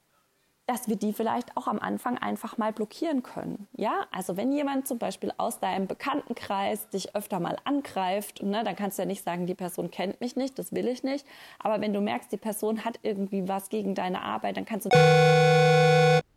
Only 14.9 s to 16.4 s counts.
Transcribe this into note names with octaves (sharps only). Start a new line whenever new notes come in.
D#3 B4 F#5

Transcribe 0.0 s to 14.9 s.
dass wir die vielleicht auch am Anfang einfach mal blockieren können. Ja, also wenn jemand zum Beispiel aus deinem Bekanntenkreis dich öfter mal angreift, ne, dann kannst du ja nicht sagen, die Person kennt mich nicht, das will ich nicht. Aber wenn du merkst, die Person hat irgendwie was gegen deine Arbeit, dann kannst du